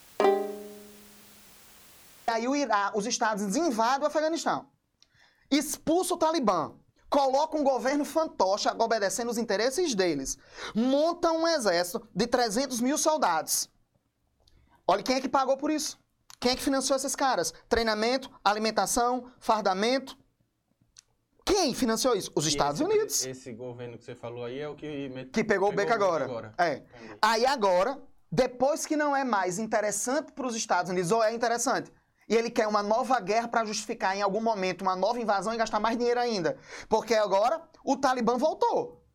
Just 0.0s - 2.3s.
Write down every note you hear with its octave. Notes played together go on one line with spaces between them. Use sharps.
G#3 D4 G4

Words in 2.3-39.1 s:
aí o Irá, os Estados Unidos invadem o Afeganistão. Expulsa o Talibã. colocam um governo fantoche obedecendo os interesses deles, montam um exército de 300 mil soldados. Olha quem é que pagou por isso. Quem é que financiou esses caras? Treinamento, alimentação, fardamento. Quem financiou isso? Os E Estados esse- Unidos. Esse governo que você falou aí é o que... met- Que pegou o beco agora. agora. É. Entendi. Aí agora, depois que não é mais interessante para os Estados Unidos, ou é interessante, e ele quer uma nova guerra para justificar em algum momento uma nova invasão e gastar mais dinheiro ainda. Porque agora o Talibã voltou.